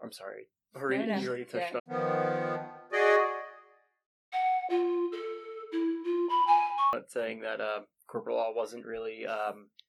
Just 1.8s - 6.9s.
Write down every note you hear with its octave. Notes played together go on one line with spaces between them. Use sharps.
D#3 F3 B3
F#4 G#4 D5 D#5
F#5
F4
A4
E4
F4
B5
G#5
C#6